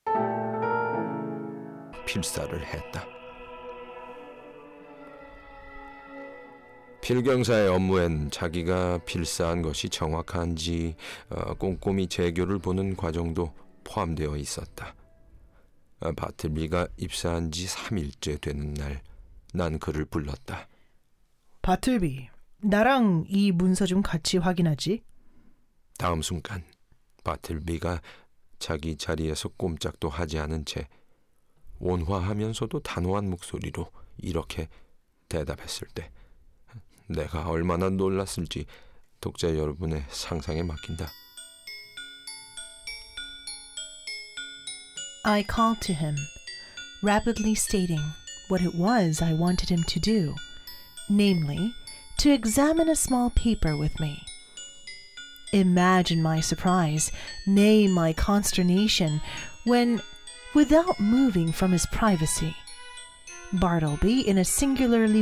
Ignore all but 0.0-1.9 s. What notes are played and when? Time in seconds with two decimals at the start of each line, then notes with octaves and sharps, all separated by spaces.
0.07 A4
0.15 A#2 A3 G4
0.54 A4
0.62 A#4
0.70 A4
0.93 C#3 E3 A3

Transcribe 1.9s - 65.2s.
필사를 했다. 필경사의 업무엔 자기가 필사한 것이 정확한지 어, 꼼꼼히 재교를 보는 과정도 포함되어 있었다. 바틀비가 입사한 지 3일째 되는 날, 난 그를 불렀다. 바틀비, 나랑 이 문서 좀 같이 확인하지. 다음 순간, 바틀비가 자기 자리에서 꼼짝도 하지 않은 채 온화하면서도 단호한 목소리로 이렇게 대답했을 때 내가 얼마나 놀랐을지 독자 여러분의 상상에 맡긴다. I called to him, rapidly stating what it was I wanted him to do, namely, to examine a small paper with me. Imagine my surprise, nay, my consternation, when, without moving from his privacy, Bartleby, in a singularly